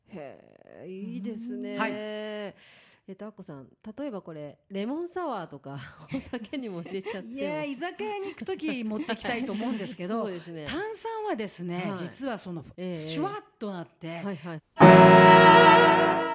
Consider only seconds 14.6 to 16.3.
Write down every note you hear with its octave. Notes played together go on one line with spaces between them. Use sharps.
A1 F#3 E4 A#4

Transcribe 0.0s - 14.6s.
へえ、いいですね。はい。えっと、アッコさん、例えばこれ、レモンサワーとか、お酒にも入れちゃっても。いやー居酒屋に行く時持ってきたいと思うんですけどそうですね。炭酸はですね、はい。実はその、ええ。シュワッとなって、はいはいはい。